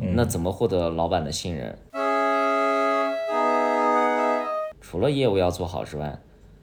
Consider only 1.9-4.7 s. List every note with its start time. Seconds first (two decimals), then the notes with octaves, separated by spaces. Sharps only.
1.94 C#4 G#4 E5
3.28 B3 D#4 G#4
3.95 F#5
4.17 E5
4.39 D#5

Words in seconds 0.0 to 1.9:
嗯那怎么获得老板的信任？